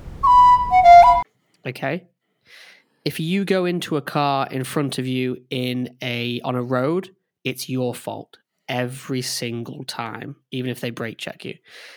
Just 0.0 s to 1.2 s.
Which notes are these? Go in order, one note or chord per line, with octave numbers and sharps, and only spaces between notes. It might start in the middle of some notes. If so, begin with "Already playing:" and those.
C#6
B5
F#5
F5
B5